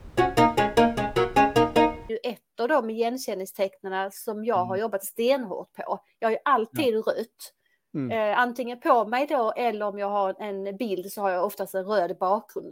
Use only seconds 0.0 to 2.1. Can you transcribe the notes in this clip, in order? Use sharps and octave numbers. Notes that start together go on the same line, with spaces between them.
C#4 F#4
A#3 D#4
G#3 C#4
A#3 D#4
G#3 C#4
F#3 A#3
G#3 C#4
A#3 D#4
A#3 D#4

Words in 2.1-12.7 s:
ju ett av de igenkänningstecknen som jag mm. har jobbat stenhårt på. Jag har ju alltid ja. rött. Mm. Eh, antingen på mig då eller om jag har en bild så har jag oftast en röd bakgrund